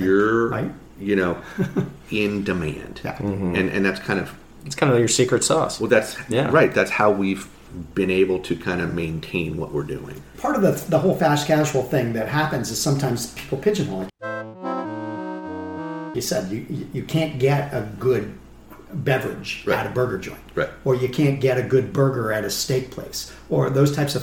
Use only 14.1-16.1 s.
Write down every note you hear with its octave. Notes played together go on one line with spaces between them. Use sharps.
A2 C5 E5
F#3
C4 E4
E4
A2 D#4
F#3
F#2
E3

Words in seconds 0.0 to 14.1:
you're right. you know in demand, Yeah. Mm-hmm. and and that's kind of It's kind of your secret sauce. well, that's Yeah. right. That's how we've been able to kind of maintain what we're doing. part of the, the whole fast casual thing that happens is sometimes people pigeonhole, like